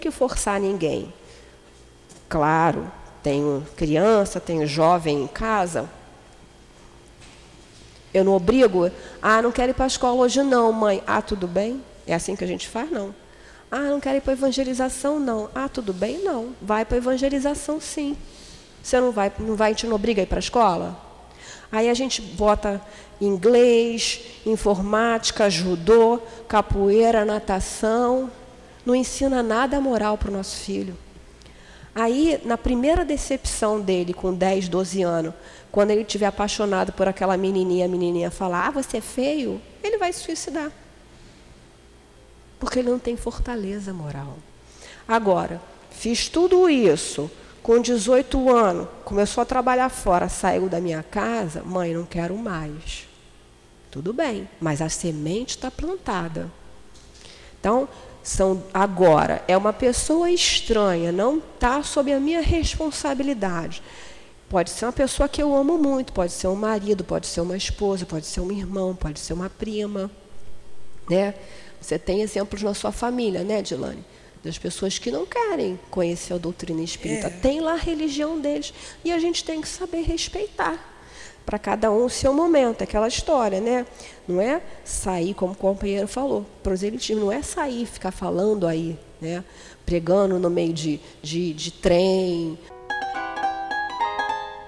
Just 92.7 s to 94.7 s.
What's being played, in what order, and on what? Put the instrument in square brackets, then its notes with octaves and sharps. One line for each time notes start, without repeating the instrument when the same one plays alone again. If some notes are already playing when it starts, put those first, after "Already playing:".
Already playing: [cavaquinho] F#4 B4
G#5
G5
E4 G4 C5 F#5
G#5
G5
G#5
B5
G#4 C5 D#5 A#5
G#5
A5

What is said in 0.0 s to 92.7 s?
que forçar ninguém. Claro, tenho criança, tenho jovem em casa. Eu não obrigo. Ah, não quero ir para a escola hoje não, mãe. Ah, tudo bem? É assim que a gente faz? Não. Ah, não quero ir para evangelização, não. Ah, tudo bem? Não. Vai para evangelização, sim. Você não vai, não vai, gente não obriga a ir para a escola? Aí a gente bota inglês, informática, judô, capoeira, natação, não ensina nada moral para o nosso filho. Aí, na primeira decepção dele, com 10, 12 anos, quando ele estiver apaixonado por aquela menininha, a menininha falar, ah, você é feio, ele vai se suicidar. Porque ele não tem fortaleza moral. Agora, fiz tudo isso, com 18 anos, começou a trabalhar fora, saiu da minha casa, mãe, não quero mais. Tudo bem, mas a semente está plantada. Então, são agora é uma pessoa estranha, não está sob a minha responsabilidade. Pode ser uma pessoa que eu amo muito, pode ser um marido, pode ser uma esposa, pode ser um irmão, pode ser uma prima, né? Você tem exemplos na sua família, né, Dilane? Das pessoas que não querem conhecer a doutrina espírita. É. Tem lá a religião deles e a gente tem que saber respeitar para cada um o seu momento, aquela história, né? Não é sair, como o companheiro falou, proselitismo não é sair, ficar falando aí, né? Pregando no meio de, de, de trem,